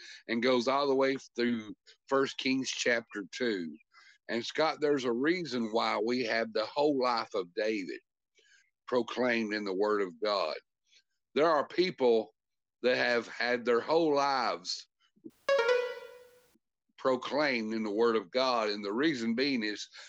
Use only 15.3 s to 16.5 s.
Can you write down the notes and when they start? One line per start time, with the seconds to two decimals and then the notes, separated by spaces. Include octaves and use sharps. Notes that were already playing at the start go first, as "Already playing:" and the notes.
15.49 C#5
15.59 A#4
15.68 B4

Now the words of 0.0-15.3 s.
and goes all the way through First Kings chapter 2. And Scott, there's a reason why we have the whole life of David proclaimed in the Word of God. There are people that have had their whole lives